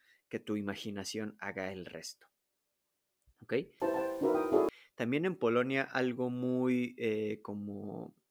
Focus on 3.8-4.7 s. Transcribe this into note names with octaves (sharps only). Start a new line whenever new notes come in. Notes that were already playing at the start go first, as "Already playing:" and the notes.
E4 G4 B4 C5 A5
C5 F#5 G5 A5
D4 D#4 F#4 A#4 B4 E5
E4 G5 D#6
E4 F#4 G#4 A4 C#5 D5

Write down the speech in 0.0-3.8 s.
que tu imaginación haga el resto. ¿Ok?